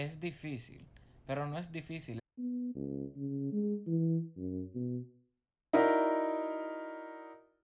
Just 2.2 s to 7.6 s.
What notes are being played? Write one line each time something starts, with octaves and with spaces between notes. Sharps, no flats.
B3
C#2
C#3
G#3
E3
F#2
B2
D#4 E4 F#4 A#4 D5 D#5